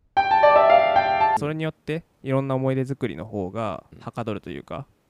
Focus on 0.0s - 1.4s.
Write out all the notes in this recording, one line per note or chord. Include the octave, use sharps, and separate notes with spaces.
G5
A5
D5
E5
F5
G5
A5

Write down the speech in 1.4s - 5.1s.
それによっていろんな思い出作りの方がうんはかどるというか、うん